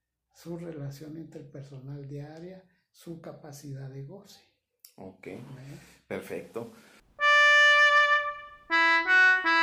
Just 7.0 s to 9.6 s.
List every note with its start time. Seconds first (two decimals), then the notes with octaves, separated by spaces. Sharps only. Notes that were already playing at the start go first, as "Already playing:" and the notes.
7.21 D5
8.71 E4
9.07 F#4
9.45 E4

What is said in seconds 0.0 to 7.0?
su relación interpersonal diaria, su capacidad de goce. Ok, perfecto.